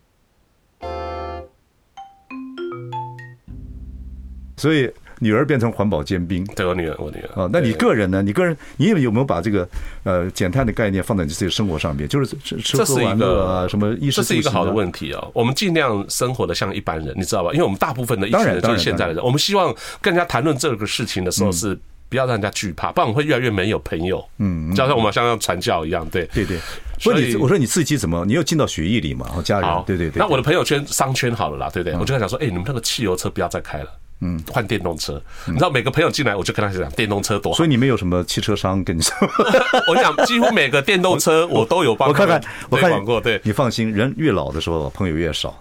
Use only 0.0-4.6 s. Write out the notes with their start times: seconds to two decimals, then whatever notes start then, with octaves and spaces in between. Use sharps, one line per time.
0.83 A1 D#2 F4 G4 A4 C5
1.97 G5
2.31 C4
2.58 F4
2.72 B2
2.92 A5
3.19 A#6
3.48 G1 C2